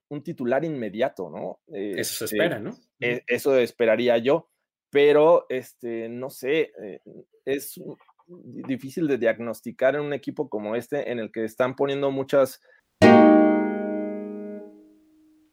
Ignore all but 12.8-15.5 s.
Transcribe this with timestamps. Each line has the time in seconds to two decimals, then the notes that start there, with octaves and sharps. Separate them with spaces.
13.02 G#3 A#3 D#4 F#4 G4